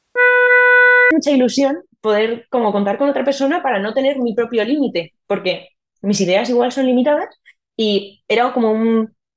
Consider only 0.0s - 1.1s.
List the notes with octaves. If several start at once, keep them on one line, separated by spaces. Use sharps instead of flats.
B4
B4